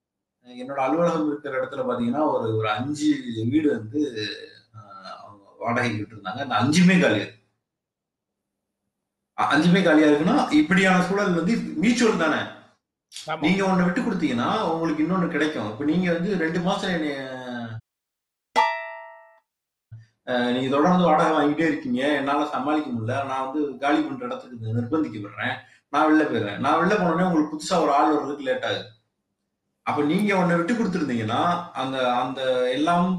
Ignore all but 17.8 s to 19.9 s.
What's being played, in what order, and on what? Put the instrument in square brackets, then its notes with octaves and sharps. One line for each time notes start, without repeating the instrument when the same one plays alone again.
[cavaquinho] E5 A5 A#5 D6